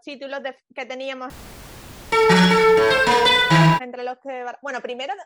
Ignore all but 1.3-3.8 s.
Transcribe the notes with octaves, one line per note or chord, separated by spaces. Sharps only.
A4
F3
A4
A2
C5
A#3
B4
D#3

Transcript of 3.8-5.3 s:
entre los que... Bueno, primero